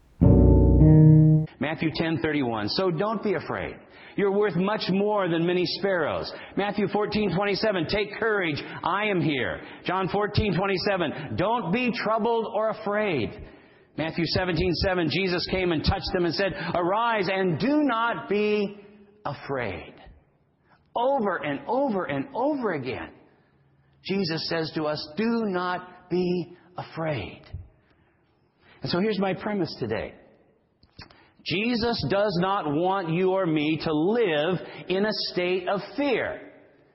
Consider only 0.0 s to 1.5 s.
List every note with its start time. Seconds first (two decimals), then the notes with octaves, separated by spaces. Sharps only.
0.22 B1 F#2 D3
0.81 D#3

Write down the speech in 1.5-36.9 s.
Matthew 10:31. So don't be afraid. You're worth much more than many sparrows. Matthew 14:27. Take courage. I am here. John 14:27. Don't be troubled or afraid. Matthew 17:7. Jesus came and touched them and said, "Arise and do not be afraid." Over and over and over again. Jesus says to us, "Do not be afraid." And so here's my premise today. Jesus does not want you or me to live in a state of fear.